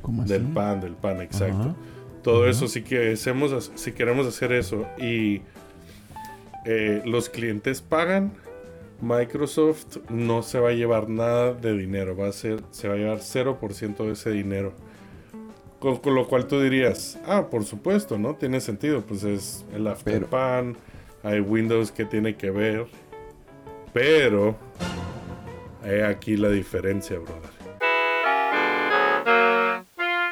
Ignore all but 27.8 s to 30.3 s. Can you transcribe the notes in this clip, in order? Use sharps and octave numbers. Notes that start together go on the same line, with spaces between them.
E4 F#4 G#4 B4
C#4 F4 G4 A#4 E5
B2 D3 G#3 D4 F4
D2 F#3 B3 G#4
F#3 A#3
F4